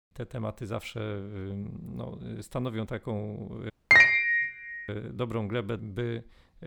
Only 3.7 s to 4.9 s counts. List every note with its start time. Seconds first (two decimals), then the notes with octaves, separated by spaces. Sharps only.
3.91 C7
3.96 A#6
4.00 D7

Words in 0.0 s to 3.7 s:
Te tematy zawsze no, stanowią taką